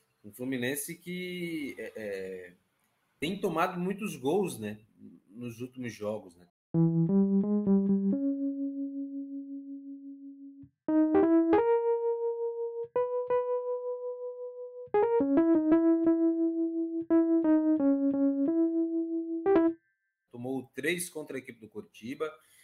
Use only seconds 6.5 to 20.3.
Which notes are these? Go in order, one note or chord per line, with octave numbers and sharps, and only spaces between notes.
E3
G3
G#3
G3
G3
C#4
D#4
G4
E4
G#4
A#4
B4
B4
G#4
A#4
C#4
E4
D#4
E4
E4
E4
D#4
C#4
C#4
E4
G4
E4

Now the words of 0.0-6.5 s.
Um Fluminense que é, é, tem tomado muitos gols, né? Nos últimos jogos, né?